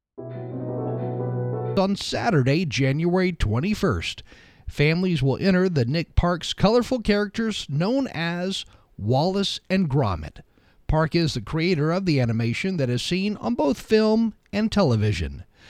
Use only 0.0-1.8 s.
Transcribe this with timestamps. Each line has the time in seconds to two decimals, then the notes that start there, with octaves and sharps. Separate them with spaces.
0.18 B2 E4 G4
0.35 F#3
0.52 B2 C4
0.60 D#4
0.68 F#3 G4 B4
0.77 F#4 A4
0.85 B2 E4 G4
1.02 F#3
1.19 B2 G4 B4
1.36 F#3
1.53 B2 F#4 A4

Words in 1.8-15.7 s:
on Saturday, January 21st. Families will enter the Nick Park's colorful characters known as Wallace and Gromit. Park is the creator of the animation that is seen on both film and television.